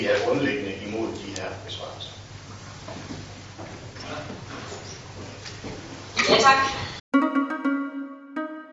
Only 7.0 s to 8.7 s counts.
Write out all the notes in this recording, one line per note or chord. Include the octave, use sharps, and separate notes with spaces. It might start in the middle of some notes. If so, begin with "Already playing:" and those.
C#4
D#4
C#4
D#4
C#4
D#4